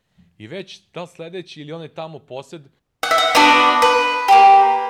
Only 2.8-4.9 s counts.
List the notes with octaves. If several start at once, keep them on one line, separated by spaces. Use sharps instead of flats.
F#5
E5
F#5
B3 D4 F#4 D5
B4
A#3 D4 G4